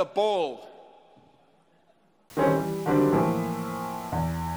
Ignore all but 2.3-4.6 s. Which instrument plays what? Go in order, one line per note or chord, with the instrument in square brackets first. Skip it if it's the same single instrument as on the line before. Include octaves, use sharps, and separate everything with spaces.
[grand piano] D#3 E3 G3 C4 C#4 A4
E3 G3
D3 D#3 F#3 G3 C4 D4
A2 E3 F3 A#3
E2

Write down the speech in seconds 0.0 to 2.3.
the bold.